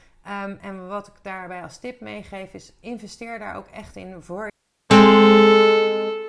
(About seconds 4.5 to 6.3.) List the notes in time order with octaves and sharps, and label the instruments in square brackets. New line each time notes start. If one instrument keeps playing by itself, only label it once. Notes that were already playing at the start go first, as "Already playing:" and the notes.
[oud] G#3 C4 G#4 [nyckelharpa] A4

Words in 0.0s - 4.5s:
Um, en wat ik daarbij als tip meegeef is: investeer daar ook echt in voor